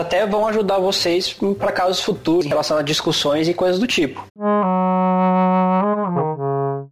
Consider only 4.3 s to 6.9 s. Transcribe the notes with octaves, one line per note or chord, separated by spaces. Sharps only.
G#3
F#3
G#3
G#3
F3
C#3
D#3
C#3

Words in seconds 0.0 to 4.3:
até vão ajudar vocês para casos futuros em relação a discussões e coisas do tipo,